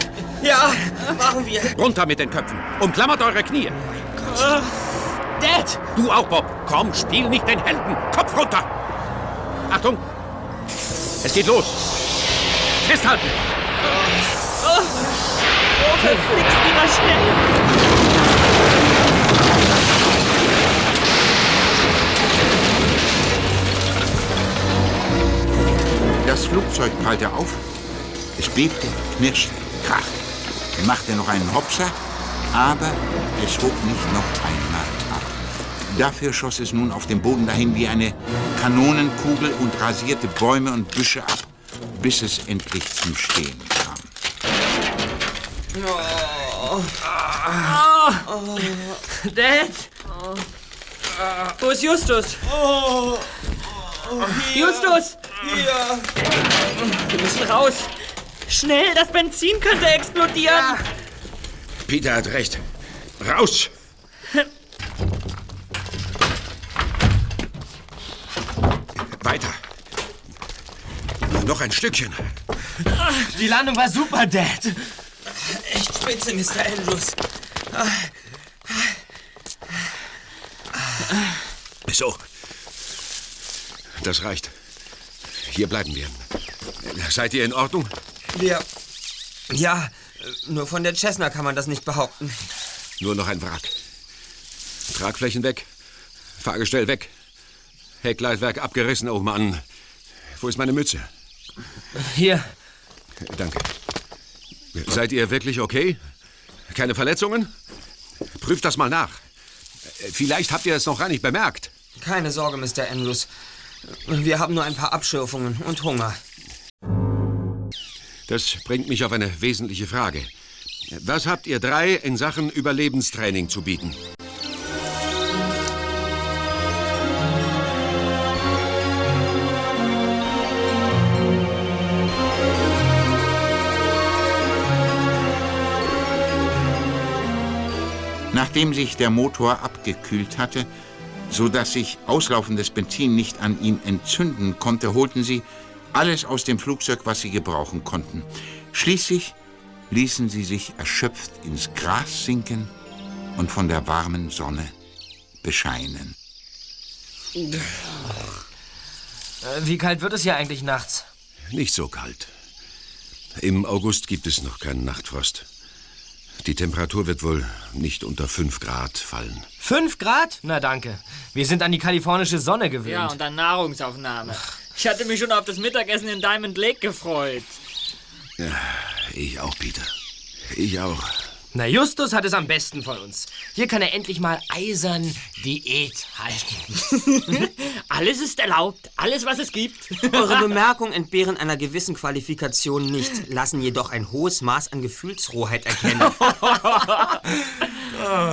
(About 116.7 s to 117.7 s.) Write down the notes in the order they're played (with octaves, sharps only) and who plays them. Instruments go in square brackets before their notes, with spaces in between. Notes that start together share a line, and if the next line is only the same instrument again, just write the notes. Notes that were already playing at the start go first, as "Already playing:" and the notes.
[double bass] G#1 F#2